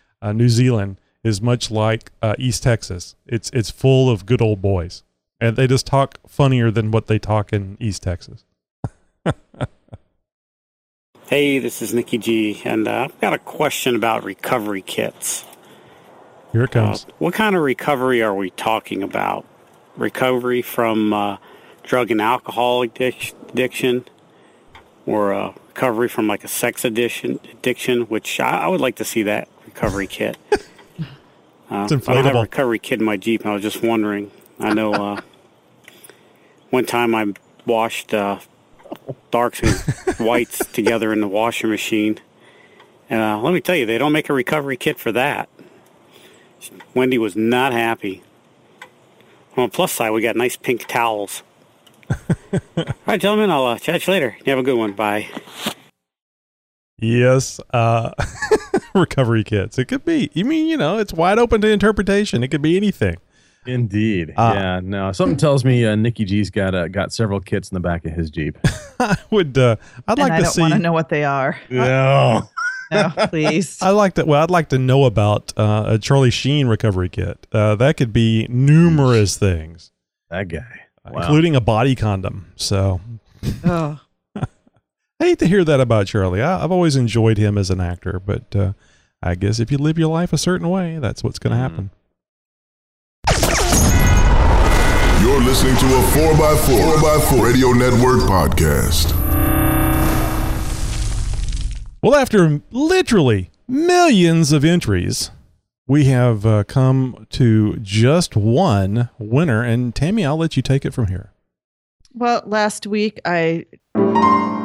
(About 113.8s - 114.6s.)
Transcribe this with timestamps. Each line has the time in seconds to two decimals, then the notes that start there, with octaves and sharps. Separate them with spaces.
113.95 A2 G3
114.15 A#5
114.22 C6